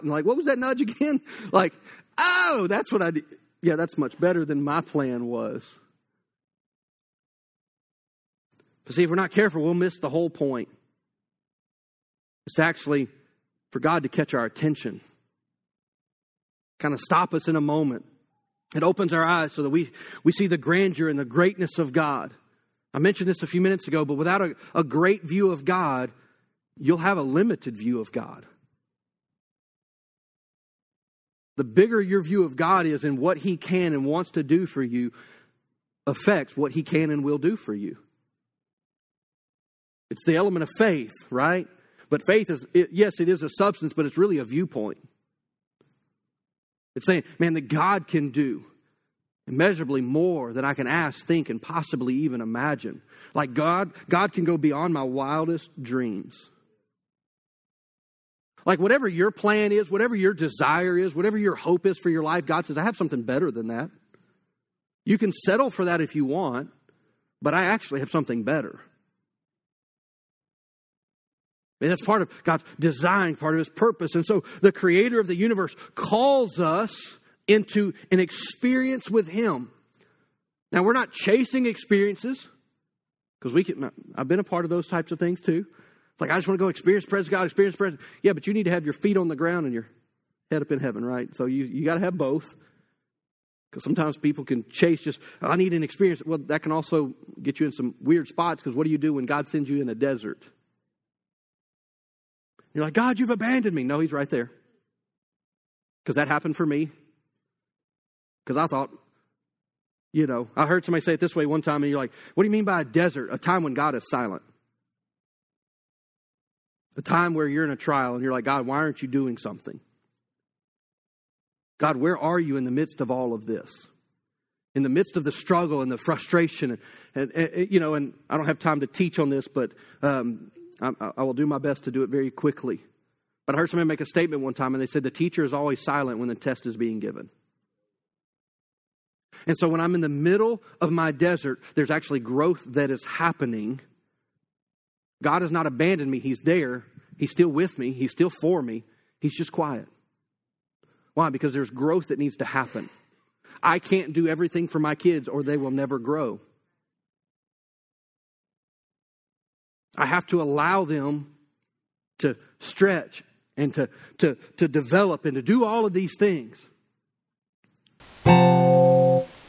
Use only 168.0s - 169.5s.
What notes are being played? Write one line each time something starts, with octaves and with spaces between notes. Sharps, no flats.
C3 F3 C5 F#5 A5 A#5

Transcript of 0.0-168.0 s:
and like, what was that nudge again? like, oh, that's what I did. Yeah, that's much better than my plan was. But see, if we're not careful, we'll miss the whole point. It's actually for God to catch our attention. kind of stop us in a moment. It opens our eyes so that we, we see the grandeur and the greatness of God. I mentioned this a few minutes ago, but without a, a great view of God, you'll have a limited view of God. The bigger your view of God is and what He can and wants to do for you affects what He can and will do for you. It's the element of faith, right? But faith is, it, yes, it is a substance, but it's really a viewpoint. It's saying, man, that God can do immeasurably more than I can ask, think, and possibly even imagine. Like God, God can go beyond my wildest dreams. Like whatever your plan is, whatever your desire is, whatever your hope is for your life, God says, I have something better than that. You can settle for that if you want, but I actually have something better. And that's part of God's design, part of His purpose. And so the Creator of the universe calls us into an experience with Him. Now, we're not chasing experiences because we can. I've been a part of those types of things too. It's like I just want to go experience presence God, experience presence. Yeah, but you need to have your feet on the ground and your head up in heaven, right? So you you got to have both. Because sometimes people can chase just, I need an experience. Well, that can also get you in some weird spots because what do you do when God sends you in a desert? You're like, God, you've abandoned me. No, He's right there. Because that happened for me. Because I thought, you know, I heard somebody say it this way one time, and you're like, what do you mean by a desert? A time when God is silent. A time where you're in a trial and you're like, God, why aren't you doing something? God, where are you in the midst of all of this? In the midst of the struggle and the frustration, and, and, and you know, and I don't have time to teach on this, but um, I, I will do my best to do it very quickly. But I heard somebody make a statement one time, and they said the teacher is always silent when the test is being given. And so when I'm in the middle of my desert, there's actually growth that is happening. God has not abandoned me. He's there. He's still with me. He's still for me. He's just quiet. Why? Because there's growth that needs to happen. I can't do everything for my kids or they will never grow. I have to allow them to stretch and to, to, to develop and to do all of these things.